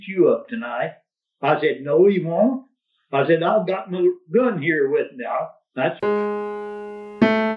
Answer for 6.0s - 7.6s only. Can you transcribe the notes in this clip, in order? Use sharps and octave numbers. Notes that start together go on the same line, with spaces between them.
G#3
A3